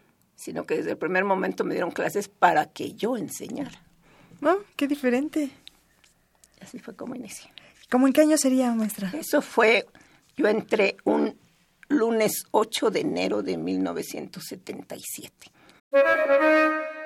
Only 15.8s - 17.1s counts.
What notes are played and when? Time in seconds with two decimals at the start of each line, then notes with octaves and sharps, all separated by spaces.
15.93 C#4
16.04 E4
16.16 D#5
16.28 C#4
16.39 D#4